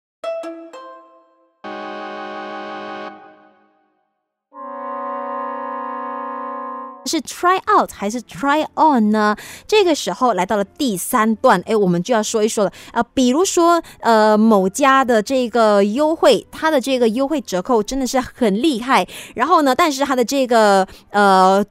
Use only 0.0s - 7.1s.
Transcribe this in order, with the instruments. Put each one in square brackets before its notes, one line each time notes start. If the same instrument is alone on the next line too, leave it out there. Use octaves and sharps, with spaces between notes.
[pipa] E5
E4
C5
[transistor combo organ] G#3 D#4 F#4 C#5 G5
[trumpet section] B3 C#4 C5 A#5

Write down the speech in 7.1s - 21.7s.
是 try out 还是 try on 呢？这个时候来到了第三段，诶，我们就要说一说了啊、呃，比如说呃某家的这个优惠，它的这个优惠折扣真的是很厉害，然后呢，但是它的这个呃。